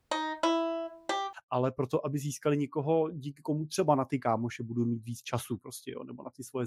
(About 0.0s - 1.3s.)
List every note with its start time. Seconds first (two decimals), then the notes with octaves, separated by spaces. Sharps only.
0.11 D#4
0.43 E4
1.09 G4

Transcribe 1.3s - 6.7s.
ale proto, aby získali někoho, díky komu třeba na ty kámoše budu mít víc času prostě, jo, nebo na ty svoje